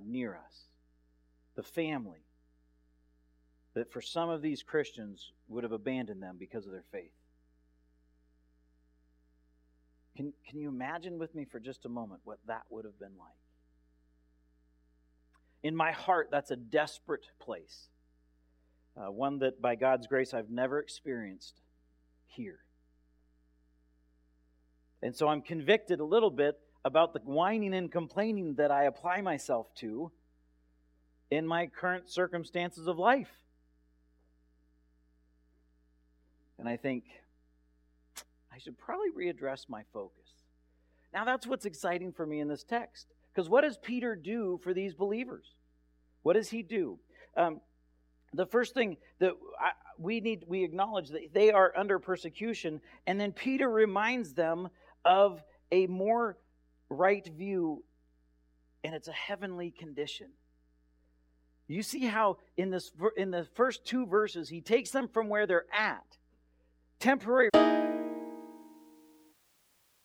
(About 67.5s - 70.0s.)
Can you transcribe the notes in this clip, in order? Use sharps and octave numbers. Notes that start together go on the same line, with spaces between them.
A#3 D#4 E4 G#4 D#5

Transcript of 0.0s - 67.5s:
near us, the family, that for some of these Christians would have abandoned them because of their faith. Can, can you imagine with me for just a moment what that would have been like? In my heart, that's a desperate place. Uh, one that, by God's grace, I've never experienced here. And so I'm convicted a little bit about the whining and complaining that I apply myself to in my current circumstances of life. And I think, I should probably readdress my focus. Now, that's what's exciting for me in this text. Because what does Peter do for these believers? What does he do? Um, the first thing that I, we need, we acknowledge that they are under persecution, and then Peter reminds them of a more right view, and it's a heavenly condition. You see how in this in the first two verses he takes them from where they're at temporary